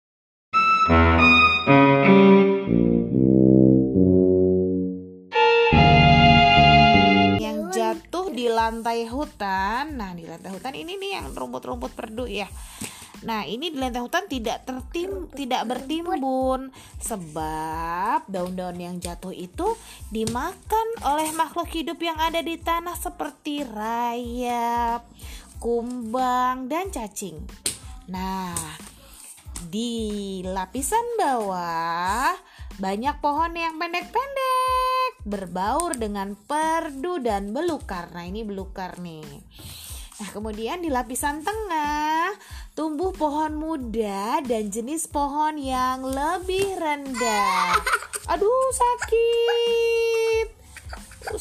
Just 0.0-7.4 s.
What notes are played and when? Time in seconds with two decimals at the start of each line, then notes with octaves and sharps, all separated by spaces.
0.53 E6
0.89 E2
1.20 D#6
1.66 C#3
2.02 G3
2.67 A#1
3.10 C2
3.95 F#2
5.33 A#4 A5
5.72 F#1 D#2 G#4 F5
6.57 D2
6.94 G2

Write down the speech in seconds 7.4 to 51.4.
yang jatuh di lantai hutan. Nah di lantai hutan ini nih yang rumput-rumput perdu ya Nah, ini di lantai hutan tidak tertim tidak bertimbun sebab daun-daun yang jatuh itu dimakan oleh makhluk hidup yang ada di tanah seperti rayap, kumbang, dan cacing. Nah, di lapisan bawah banyak pohon yang pendek-pendek berbaur dengan perdu dan belukar. Nah, ini belukar nih. Nah, kemudian di lapisan tengah tumbuh pohon muda dan jenis pohon yang lebih rendah. Aduh, sakit. Oh,